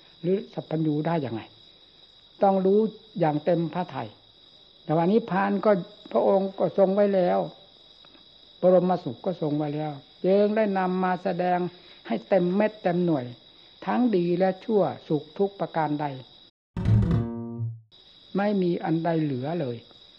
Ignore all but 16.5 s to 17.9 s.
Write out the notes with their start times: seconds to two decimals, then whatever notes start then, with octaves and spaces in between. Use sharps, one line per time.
16.77 F#3
16.85 A2
16.94 G3
17.02 E3
17.11 A#2